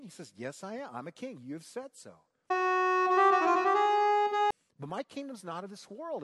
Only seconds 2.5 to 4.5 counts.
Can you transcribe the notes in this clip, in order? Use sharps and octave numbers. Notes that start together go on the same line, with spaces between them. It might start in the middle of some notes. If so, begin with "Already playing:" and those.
Already playing: F#4
F#4
G4
F#4
E4
F4
F#4
G4
G#4
G#4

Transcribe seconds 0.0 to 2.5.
He says, Yes, I am. I'm a king. You have said so.